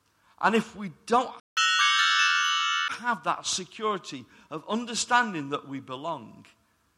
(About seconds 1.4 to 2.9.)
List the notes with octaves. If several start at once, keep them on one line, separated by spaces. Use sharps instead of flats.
E6 F#6 A#6 E7 F7 G7
D6 G6 G#6 C#7
F6 G6 A6 F#7
E7
F#7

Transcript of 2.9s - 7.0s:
have that security of understanding that we belong,